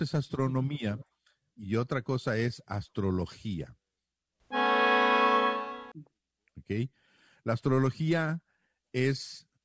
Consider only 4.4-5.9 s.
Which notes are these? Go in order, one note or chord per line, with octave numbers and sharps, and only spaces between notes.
A3 B3 C#4 G#5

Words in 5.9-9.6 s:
¿Ok? La astrología es